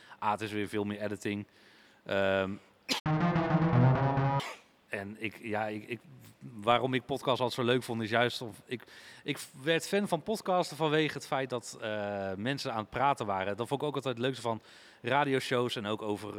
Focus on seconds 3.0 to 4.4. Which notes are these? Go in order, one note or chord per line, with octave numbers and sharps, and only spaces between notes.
D#3
F3
E3
D#3
E3
B2
C3
C#3
C#3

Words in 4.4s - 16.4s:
en ik, ja, ik, ik, waarom ik podcast altijd zo leuk vond, is juist... Of, ik, ik werd fan van podcasten vanwege het feit dat eh, mensen aan het praten waren. Dat vond ik ook altijd het leukste van radioshows en ook over...